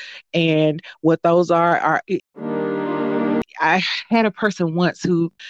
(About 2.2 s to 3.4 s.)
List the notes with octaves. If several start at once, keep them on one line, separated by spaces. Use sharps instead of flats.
D#3 G3 A#3 D4
F4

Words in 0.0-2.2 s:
and what those are are